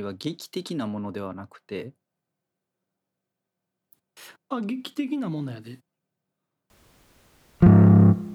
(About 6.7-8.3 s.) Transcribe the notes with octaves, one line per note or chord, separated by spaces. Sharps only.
G#2 F3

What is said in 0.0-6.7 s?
劇的なものではなくて。あ劇的なものやで。